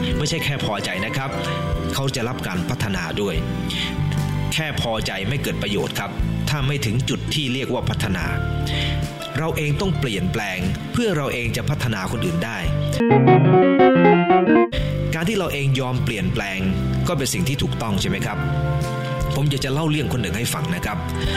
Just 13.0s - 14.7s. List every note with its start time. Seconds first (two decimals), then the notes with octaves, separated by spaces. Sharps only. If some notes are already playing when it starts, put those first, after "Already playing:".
Already playing: A#3
13.10 C3 G#4
13.27 D#3 F#4
13.45 F#3
13.53 F#4
13.62 C#4
13.79 C4 F#4
13.95 F3
14.05 G#4
14.12 F4
14.30 F#3 F#4
14.47 A#3 D#4
14.55 F4